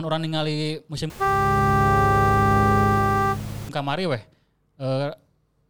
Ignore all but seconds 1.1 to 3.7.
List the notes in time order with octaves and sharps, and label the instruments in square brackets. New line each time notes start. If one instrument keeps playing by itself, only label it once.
[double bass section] G#1 C#2 C#3 [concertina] G4